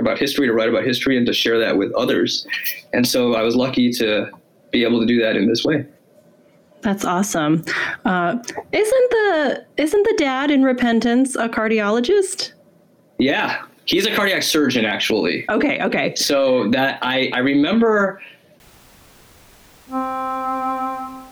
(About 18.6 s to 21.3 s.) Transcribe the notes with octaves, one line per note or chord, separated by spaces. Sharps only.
C4